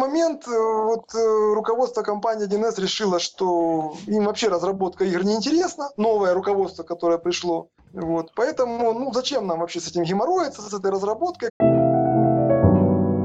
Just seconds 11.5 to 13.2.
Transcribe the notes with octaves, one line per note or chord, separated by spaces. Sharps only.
C3 E3 A3 E5
E5
F5
F#5
F#5
C3 E3 A3 F5
E5
D5
C#5
G2 D#3 F#3 B3